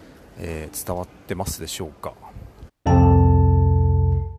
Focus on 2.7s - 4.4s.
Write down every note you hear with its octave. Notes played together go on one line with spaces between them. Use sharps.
C2 F2 C3 A4 A5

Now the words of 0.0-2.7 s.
え、伝わってますでしょうか？